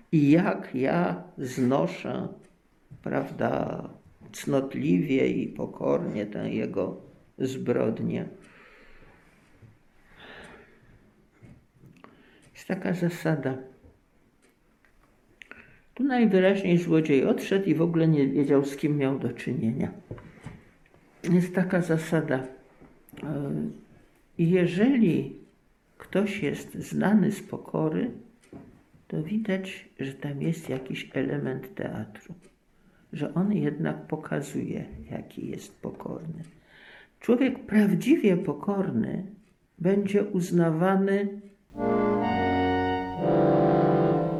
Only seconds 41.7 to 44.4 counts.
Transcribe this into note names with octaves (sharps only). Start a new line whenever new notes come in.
A#2 G#3 A#3 D4
F#2 F#5 A#5
D3 E3 F3 G3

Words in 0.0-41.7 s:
i jak ja znoszę, prawda, cnotliwie i pokornie tę jego zbrodnię. Jest taka zasada. Tu najwyraźniej złodziej odszedł i w ogóle nie wiedział, z kim miał do czynienia jest taka zasada. E, jeżeli ktoś jest znany z pokory, to widać, że tam jest jakiś element teatru, że on jednak pokazuje, jaki jest pokorny. Człowiek prawdziwie pokorny będzie uznawany